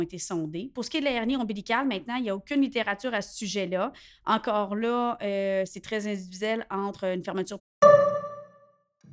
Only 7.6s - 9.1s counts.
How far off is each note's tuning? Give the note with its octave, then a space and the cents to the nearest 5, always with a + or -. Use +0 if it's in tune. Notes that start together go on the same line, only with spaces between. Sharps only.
D5 -10